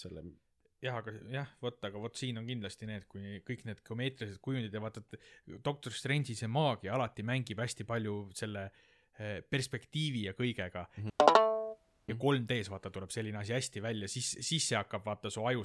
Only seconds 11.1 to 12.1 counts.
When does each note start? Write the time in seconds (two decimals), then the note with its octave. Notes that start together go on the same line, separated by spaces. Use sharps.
11.20 D3
11.28 E3
11.35 A3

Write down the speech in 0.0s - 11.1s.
selle. jah, aga jah, vot, aga vot siin on kindlasti need, kui kõik need geomeetrilised kujundid ja vaata, et Doctor Strange'i see maagia alati mängib hästi palju selle eh, perspektiivi ja kõigega mm -hmm.